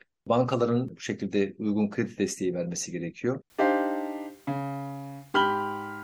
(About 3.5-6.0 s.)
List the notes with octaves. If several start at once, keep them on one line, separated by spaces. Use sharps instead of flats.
D4 D#4 G4 C5 F5
C#3
G#2 G4 B5 F6 F#7 G7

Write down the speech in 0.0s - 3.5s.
Bankaların bu şekilde uygun kredi desteği vermesi gerekiyor.